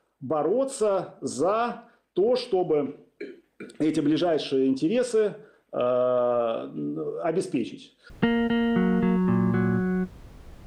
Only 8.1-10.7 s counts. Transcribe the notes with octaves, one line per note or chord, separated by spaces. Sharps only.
A#3
A#3
F#3
F#3
A#2
F#3